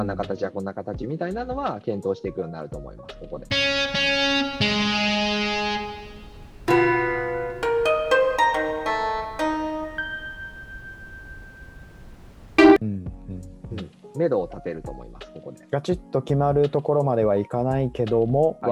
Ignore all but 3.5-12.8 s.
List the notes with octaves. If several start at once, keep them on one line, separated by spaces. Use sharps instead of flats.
C#4
C#4
G#3
B2 B3 F4
A#4
D#5
C5
A#5
D#3
A3
D#4
G6
D#4 E4 G4